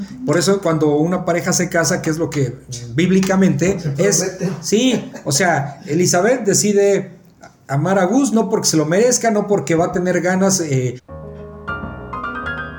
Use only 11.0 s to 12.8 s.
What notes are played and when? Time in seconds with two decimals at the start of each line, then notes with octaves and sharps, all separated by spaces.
11.09 D#2
11.23 G#3
11.38 G#3
11.53 G#3
11.68 B1 D6 F6
11.83 B1
11.98 G#3
12.13 B3 C6 D#6
12.23 D6 F6
12.27 B3
12.35 D#6 G6
12.42 D#2 F6 G#6
12.57 D#6 G6